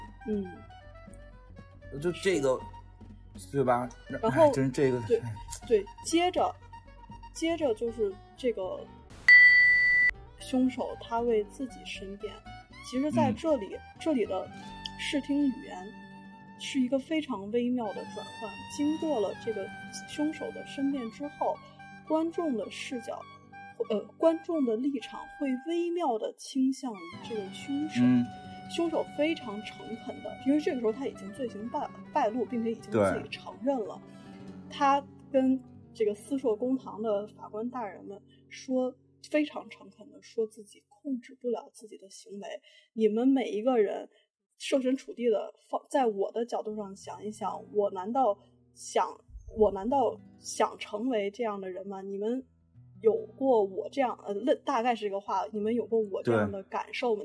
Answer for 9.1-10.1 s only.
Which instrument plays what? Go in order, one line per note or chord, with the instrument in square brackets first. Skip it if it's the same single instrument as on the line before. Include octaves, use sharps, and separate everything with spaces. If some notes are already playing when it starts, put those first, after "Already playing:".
[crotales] B6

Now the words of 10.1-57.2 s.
凶手他为自己申辩。其实，在这里，这里的视听语言是一个非常微妙的转换。经过了这个凶手的申辩之后，观众的视角，呃，观众的立场会微妙的倾向于这个凶手。凶手非常诚恳的，因为这个时候他已经罪行败败露，并且已经自己承认了。他跟这个私设公堂的法官大人们说，非常诚恳的说自己。控制不了自己的行为，你们每一个人设身处地的放在我的角度上想一想，我难道想我难道想成为这样的人吗？你们有过我这样呃，那大概是这个话，你们有过我这样的感受吗？